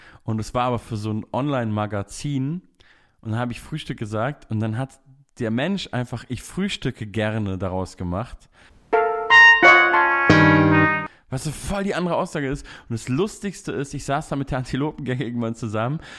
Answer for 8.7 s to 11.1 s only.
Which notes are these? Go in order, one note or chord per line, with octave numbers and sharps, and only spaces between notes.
A4 A#4 F5
A#5 C6
F4 C#5 D#5 F#5
C#4 A5 C6
G2 D#3
D#4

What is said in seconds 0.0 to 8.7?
und es war aber für so ein Online-Magazin und dann habe ich Frühstück gesagt und dann hat der Mensch einfach, ich frühstücke gerne daraus gemacht,